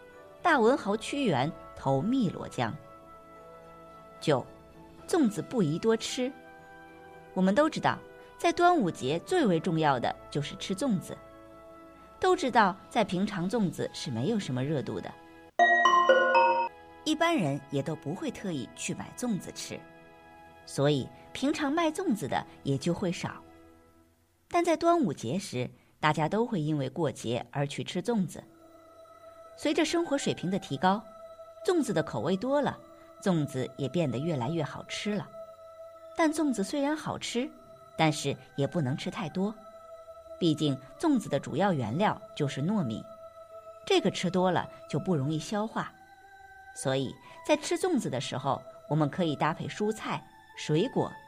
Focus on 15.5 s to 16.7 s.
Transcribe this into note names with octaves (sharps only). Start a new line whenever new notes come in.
F5
C6
C5
A#5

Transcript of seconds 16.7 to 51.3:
一般人也都不会特意去买粽子吃，所以平常卖粽子的也就会少。但在端午节时，大家都会因为过节而去吃粽子。随着生活水平的提高。粽子的口味多了，粽子也变得越来越好吃了。但粽子虽然好吃，但是也不能吃太多，毕竟粽子的主要原料就是糯米，这个吃多了就不容易消化。所以在吃粽子的时候，我们可以搭配蔬菜、水果，